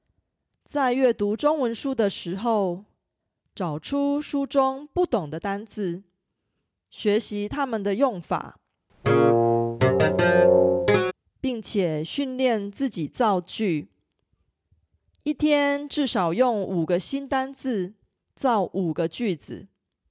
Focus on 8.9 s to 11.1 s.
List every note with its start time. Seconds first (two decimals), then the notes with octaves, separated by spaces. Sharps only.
9.06 A#2 C#3
9.81 F#2 C3
10.00 D#3
10.19 F3
10.88 G#3
10.94 F#3